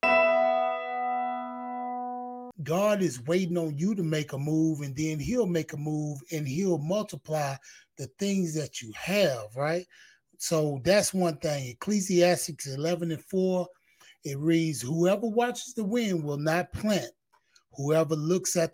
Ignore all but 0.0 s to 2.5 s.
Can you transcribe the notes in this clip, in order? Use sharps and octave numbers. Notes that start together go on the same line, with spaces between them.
B3 E5 E7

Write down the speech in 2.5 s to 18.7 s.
God is waiting on you to make a move, and then He'll make a move and He'll multiply the things that you have, right? So that's one thing. Ecclesiastics 11 and 4, it reads, Whoever watches the wind will not plant, whoever looks at